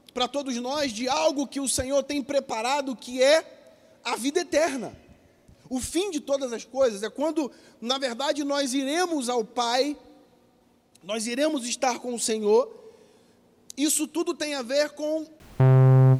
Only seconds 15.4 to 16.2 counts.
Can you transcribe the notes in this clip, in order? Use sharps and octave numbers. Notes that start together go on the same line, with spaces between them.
C3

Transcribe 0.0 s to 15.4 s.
todos nós de algo que o Senhor tem preparado, que é a vida eterna. O fim de todas as coisas é quando, na verdade, nós iremos ao Pai nós iremos estar com o Senhor. Isso tudo tem a ver com